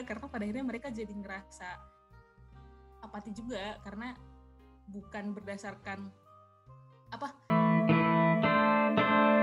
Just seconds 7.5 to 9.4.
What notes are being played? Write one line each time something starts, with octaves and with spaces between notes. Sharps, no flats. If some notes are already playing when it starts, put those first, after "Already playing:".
Already playing: E3 A3 E4
E3 A3 E4
A3 D4 C5
A3 D4 C5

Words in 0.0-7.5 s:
Karena pada akhirnya mereka jadi ngerasa apati juga. Karena bukan berdasarkan apa